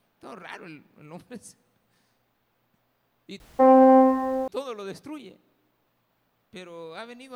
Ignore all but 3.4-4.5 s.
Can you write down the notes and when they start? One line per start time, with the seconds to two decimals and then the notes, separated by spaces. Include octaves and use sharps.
3.59 C4